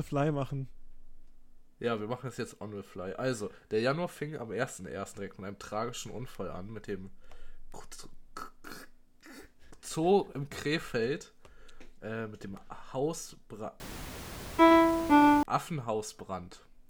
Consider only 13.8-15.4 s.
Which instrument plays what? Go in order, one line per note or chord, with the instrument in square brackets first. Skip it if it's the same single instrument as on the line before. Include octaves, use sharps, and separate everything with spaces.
[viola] E4
D4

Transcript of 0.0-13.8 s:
the fly machen. Ja, wir machen es jetzt on the fly. Also, der Januar fing am 1.1. direkt mit einem tragischen Unfall an, mit dem Zoo im Krefeld, äh, mit dem Hausbra